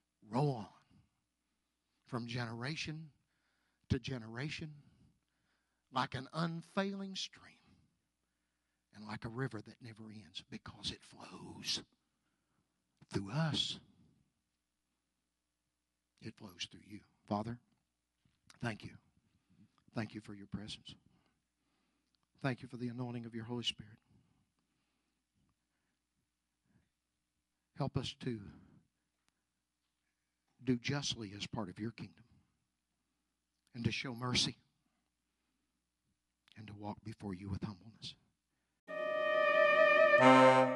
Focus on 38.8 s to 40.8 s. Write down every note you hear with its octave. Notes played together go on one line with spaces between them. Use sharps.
D5 D#5
C3 C4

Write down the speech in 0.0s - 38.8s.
roll on from generation to generation like an unfailing stream and like a river that never ends because it flows through us. It flows through you. Father, thank you. Thank you for your presence. Thank you for the anointing of your Holy Spirit. Help us to do justly as part of your kingdom and to show mercy and to walk before you with humbleness.